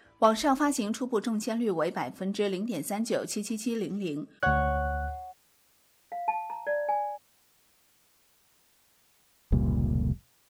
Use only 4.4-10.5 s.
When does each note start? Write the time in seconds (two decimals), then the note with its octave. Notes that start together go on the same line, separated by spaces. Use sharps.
4.43 D2 C#5 F#5 F#6
6.12 F5
6.28 A5
6.50 A#5
6.67 D5
6.89 G#5
9.52 F1 C#2 A#2 G3